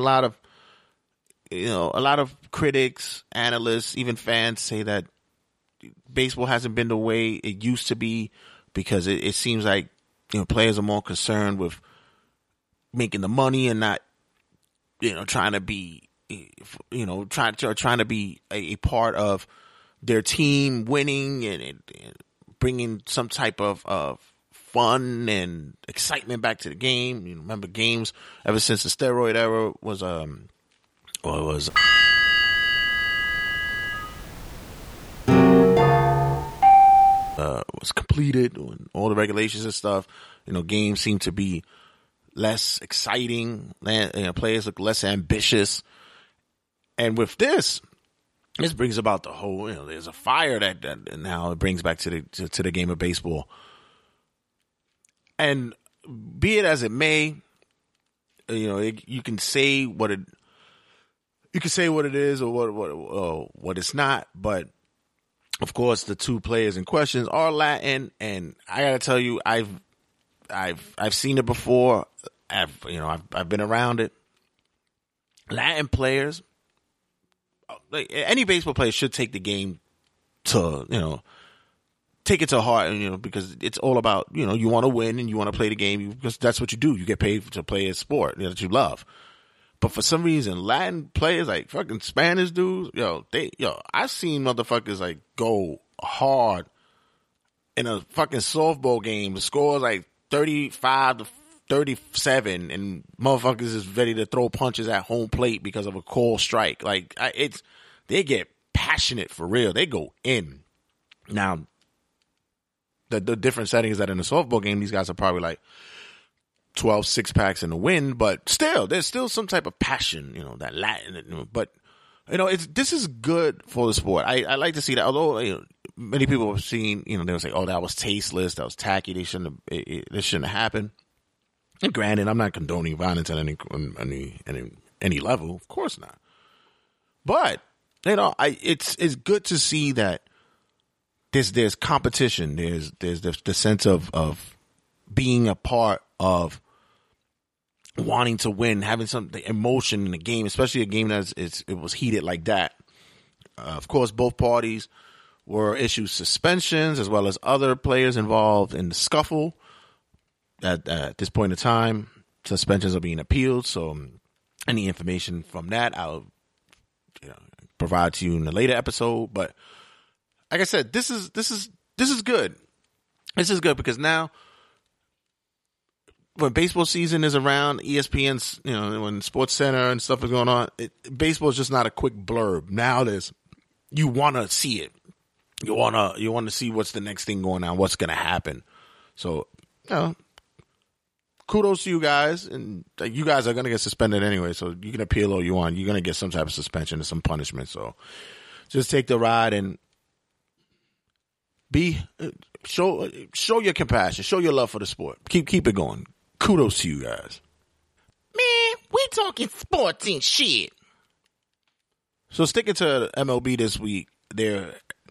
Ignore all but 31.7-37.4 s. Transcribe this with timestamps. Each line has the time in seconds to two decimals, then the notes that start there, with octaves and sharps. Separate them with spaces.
31.76 D#6 G#6 B6 F#7
35.28 C3 F#3 G#4 A#4
35.77 C#2 F5 A5 D#6
36.62 G5